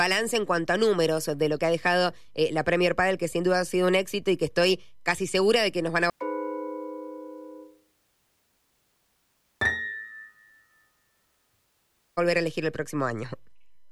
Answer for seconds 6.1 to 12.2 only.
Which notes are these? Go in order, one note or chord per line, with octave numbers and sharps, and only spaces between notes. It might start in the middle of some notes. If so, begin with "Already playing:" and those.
D#4 G#4 B4 C5 B5 C#7
A6 A#6